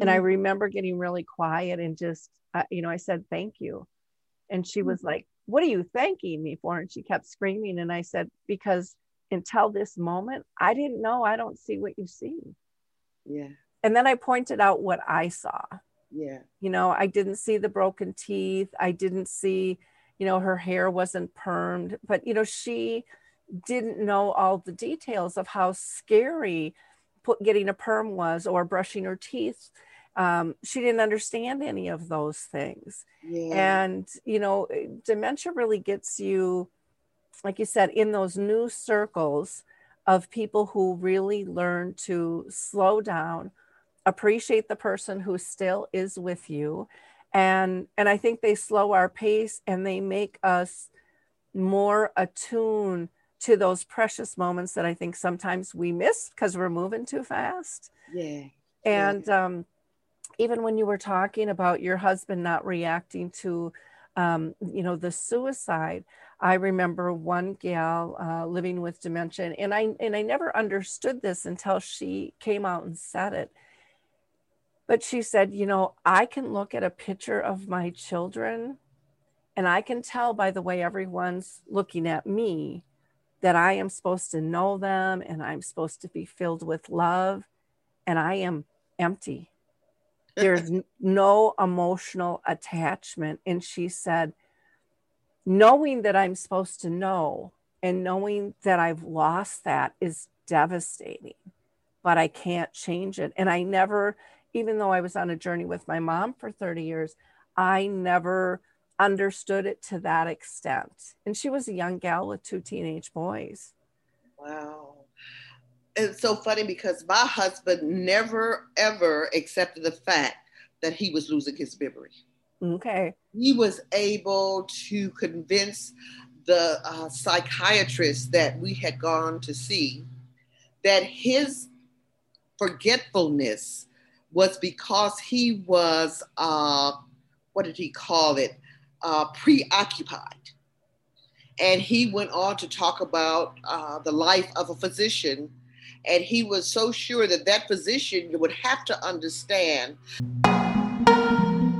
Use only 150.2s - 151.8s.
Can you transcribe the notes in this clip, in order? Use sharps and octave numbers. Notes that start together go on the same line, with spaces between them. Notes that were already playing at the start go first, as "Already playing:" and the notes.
Already playing: B2
F#3 A#3 G#4
G#3 B3
A#3
G#3 B3 A#4
A#3
F3 G#3
B3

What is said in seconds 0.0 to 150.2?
And I mm. remember getting really quiet and just, uh, you know, I said, thank you. And she was mm-hmm. like, what are you thanking me for? And she kept screaming. And I said, because until this moment, I didn't know I don't see what you see. Yeah. And then I pointed out what I saw. Yeah. You know, I didn't see the broken teeth. I didn't see, you know, her hair wasn't permed, but, you know, she, didn't know all the details of how scary put, getting a perm was or brushing her teeth. Um, she didn't understand any of those things. Yeah. And, you know, dementia really gets you, like you said, in those new circles of people who really learn to slow down, appreciate the person who still is with you. And, and I think they slow our pace and they make us more attuned to those precious moments that I think sometimes we miss because we're moving too fast. Yeah. And yeah. Um, even when you were talking about your husband not reacting to, um, you know, the suicide, I remember one gal uh, living with dementia, and I and I never understood this until she came out and said it. But she said, you know, I can look at a picture of my children, and I can tell by the way everyone's looking at me that I am supposed to know them and I'm supposed to be filled with love, and I am empty. There's no emotional attachment. And she said, knowing that I'm supposed to know and knowing that I've lost that is devastating, but I can't change it. And I never, even though I was on a journey with my mom for 30 years, I never understood it to that extent. And she was a young gal with two teenage boys. Wow. It's so funny because my husband never ever accepted the fact that he was losing his memory. Okay. He was able to convince the uh, psychiatrist that we had gone to see that his forgetfulness was because he was, uh, what did he call it? uh, preoccupied. And he went on to talk about uh, the life of a physician. And he was so sure that that physician would have to understand